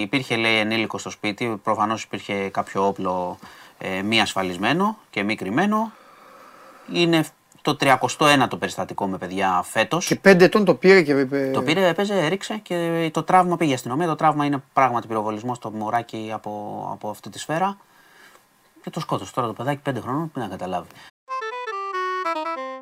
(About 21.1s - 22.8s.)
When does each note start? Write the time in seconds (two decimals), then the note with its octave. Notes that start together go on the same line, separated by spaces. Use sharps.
21.30 C5
21.41 A4
21.52 B4
21.67 A4
21.72 G4
21.93 F#4
22.25 E4
22.35 D#4
22.45 E4
22.56 C4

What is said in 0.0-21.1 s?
Υπήρχε λέει ενήλικο στο σπίτι, προφανώς υπήρχε κάποιο όπλο ε, μη ασφαλισμένο και μη κρυμμένο. Είναι το 31ο περιστατικό με παιδιά φέτος. Και πέντε ετών το πήρε και. ε, Το πήρε, έπαιζε, έριξε και το τραύμα πήγε στην αστυνομία. Το τραύμα είναι πράγματι πυροβολισμός στο μωράκι από, από αυτή τη σφαίρα. Και το σκότωσε τώρα το παιδάκι 5 χρόνων, πριν να καταλάβει.